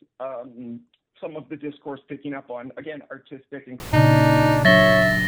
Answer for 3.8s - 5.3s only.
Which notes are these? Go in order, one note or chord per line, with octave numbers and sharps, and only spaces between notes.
A#2 C#3 D4 D#4
F#3 D4 C#5 E5 A6 A#6 G7